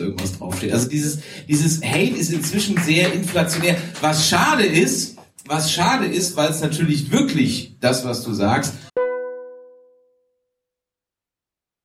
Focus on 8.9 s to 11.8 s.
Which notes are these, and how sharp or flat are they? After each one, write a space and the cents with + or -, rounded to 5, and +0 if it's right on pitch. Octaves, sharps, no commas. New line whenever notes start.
B4 +20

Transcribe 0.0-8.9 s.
irgendwas draufsteht. Also dieses, dieses Hate ist inzwischen sehr inflationär. Was schade ist, was schade ist, weil es natürlich wirklich das, was du sagst,